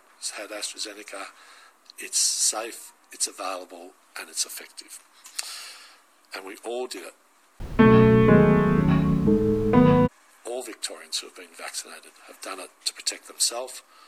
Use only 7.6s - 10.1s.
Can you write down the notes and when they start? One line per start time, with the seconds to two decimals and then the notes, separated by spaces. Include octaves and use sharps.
7.79 C#2 B2 F#3 A3 C#4 F#4
8.28 E2 D#3 F#3 G#3 B3
8.77 D#2 D#3 F#3 A3 C#4
9.25 A2 G#3 D#4 A4
9.73 G#2 D#3 F#3 A3 B3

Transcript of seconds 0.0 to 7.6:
has had AstraZeneca it's safe it's available and it's effective. And we all did it